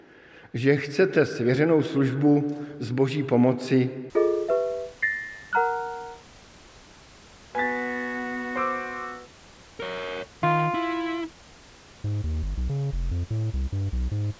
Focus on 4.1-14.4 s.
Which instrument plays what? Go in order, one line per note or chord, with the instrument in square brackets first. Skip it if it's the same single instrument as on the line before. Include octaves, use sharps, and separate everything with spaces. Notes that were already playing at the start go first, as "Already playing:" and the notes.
[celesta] F4 G#4 A4 D#5
G4 B4 E5
A6 A#6 C7
A#4 F#5 A#5 F6 F#6
[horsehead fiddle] B3 [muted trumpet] F#4 [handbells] B4 B6 [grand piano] G#5 A6
[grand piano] C5 D6 E6
[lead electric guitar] A#4 C#5
[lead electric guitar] D#3 [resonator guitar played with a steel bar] F4
[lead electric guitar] E4
[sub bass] G#2
D#2
G1
B1
C#3
F1
F2
A2
C2
G2
B1
G#2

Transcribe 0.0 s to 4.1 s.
že chcete svěřenou službu z boží pomoci